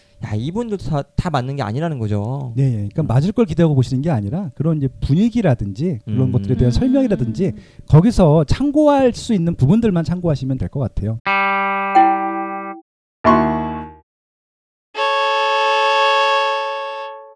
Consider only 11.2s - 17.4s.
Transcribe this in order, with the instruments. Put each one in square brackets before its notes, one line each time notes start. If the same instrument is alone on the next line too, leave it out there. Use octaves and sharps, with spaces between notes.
[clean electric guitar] G3
[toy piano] E4 G5
[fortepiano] D#2 E4 F#4 C6 C#6
[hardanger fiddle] A4 C#5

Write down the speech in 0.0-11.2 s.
야 이분들도 다, 다 맞는 게 아니라는 거죠. 네, 네. 그러니까 맞을 걸 기대하고 보시는 게 아니라 그런 이제 분위기라든지 그런 음. 것들에 대한 음. 설명이라든지 거기서 참고할 수 있는 부분들만 참고하시면 될 것 같아요.